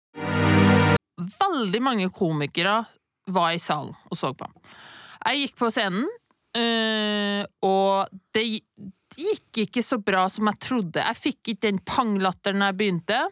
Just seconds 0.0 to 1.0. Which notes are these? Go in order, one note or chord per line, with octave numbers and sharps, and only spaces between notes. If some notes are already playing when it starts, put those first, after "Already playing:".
G2 D#3 G3 B3 D4 A#4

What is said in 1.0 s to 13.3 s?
veldig mange komikere var i salen og så på. Jeg gikk på scenen, øh, og det gikk ikke så bra som jeg trodde. Jeg fikk ikke den panglatteren jeg begynte.